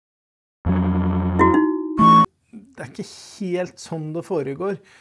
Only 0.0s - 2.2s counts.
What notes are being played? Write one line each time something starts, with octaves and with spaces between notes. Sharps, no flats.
F2 F#3
E4 F#4
D#4
E3 A3 C#6